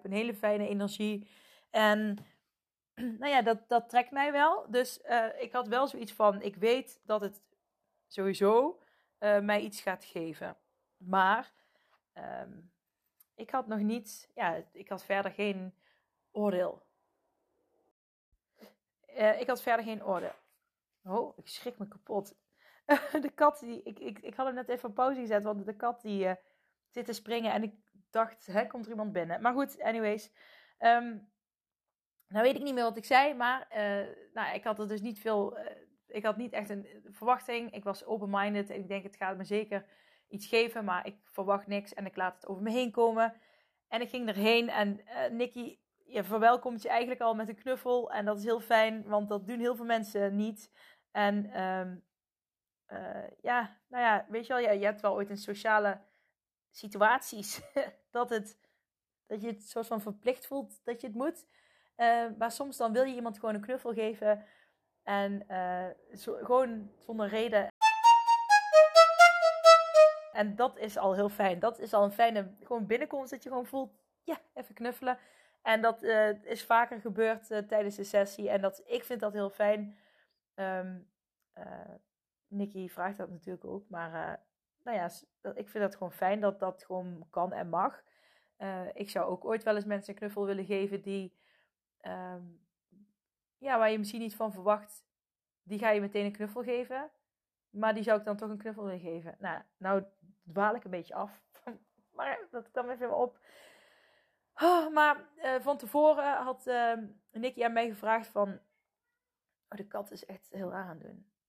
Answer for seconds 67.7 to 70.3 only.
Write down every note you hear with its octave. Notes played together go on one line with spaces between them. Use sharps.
A5
A#5
A#5
G#5
D#5
E5
F5
E5
E5
D#5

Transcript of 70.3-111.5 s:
En dat is al heel fijn. Dat is al een fijne gewoon binnenkomst dat je gewoon voelt, ja, even knuffelen. En dat uh, is vaker gebeurd uh, tijdens de sessie. En dat, ik vind dat heel fijn. Um, Nicky vraagt dat natuurlijk ook. Maar nou ja, ik vind dat gewoon fijn dat dat gewoon kan en mag. ik zou ook ooit wel eens mensen een knuffel willen geven die... Um, ja, waar je misschien niet van verwacht. Die ga je meteen een knuffel geven. Maar die zou ik dan toch een knuffel willen geven. Nou, nou dwaal ik een beetje af. maar dat kwam even op. Oh, maar uh, van tevoren had uh, Nicky aan mij gevraagd van... Oh, de kat is echt heel raar aan het doen.